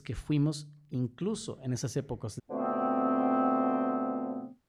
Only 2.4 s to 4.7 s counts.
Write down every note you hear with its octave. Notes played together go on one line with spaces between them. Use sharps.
B2 D3 F3 A3 B3 C4